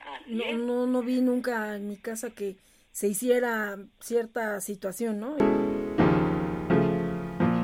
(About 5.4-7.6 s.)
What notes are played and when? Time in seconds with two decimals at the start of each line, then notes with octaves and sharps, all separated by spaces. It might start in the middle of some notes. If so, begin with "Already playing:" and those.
Already playing: B2 G#3 C#4 E4 A4
5.98 D#2 C#3 F3 A#3 D#4
6.70 C#3 F3 A3
7.40 A#2 F3